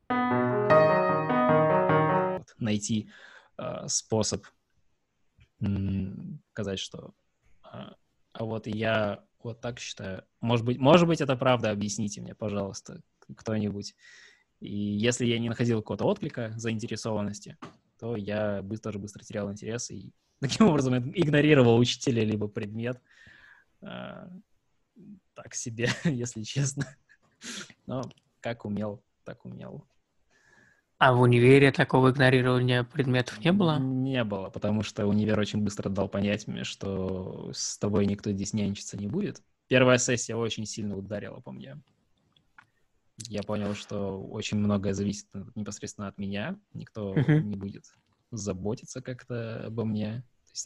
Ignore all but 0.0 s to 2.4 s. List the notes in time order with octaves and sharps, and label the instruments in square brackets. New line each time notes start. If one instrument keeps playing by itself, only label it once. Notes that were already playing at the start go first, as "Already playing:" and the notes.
[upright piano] B3
B2
G#3
D#3 D#5
F#3
D#3
B3
D#3
F#3
D#3
F#3